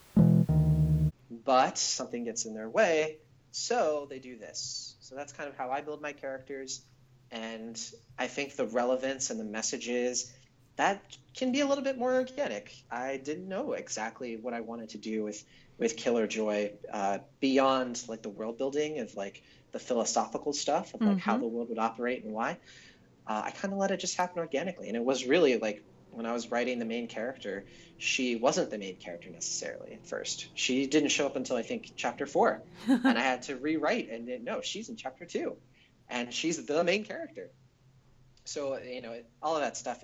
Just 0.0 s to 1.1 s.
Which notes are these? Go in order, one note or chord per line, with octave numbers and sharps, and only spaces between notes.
B2 E3 G#3
D2 D#3